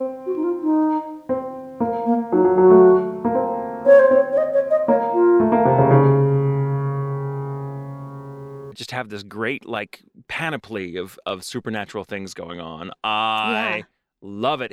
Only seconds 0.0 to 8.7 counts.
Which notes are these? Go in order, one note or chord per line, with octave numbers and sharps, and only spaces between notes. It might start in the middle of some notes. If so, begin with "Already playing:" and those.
Already playing: C4
F#4
D#4
F4
D#4
C4
A#3
A#3
F#3 D#4
F#3
F#3 F#4
A3
A#3
C4
C4 C#5
C5
C4 C#5
C#5
D#5
C#5
D#5
A#3 C#5
F4
A3
A#3
C3
C#3
C#3 D#4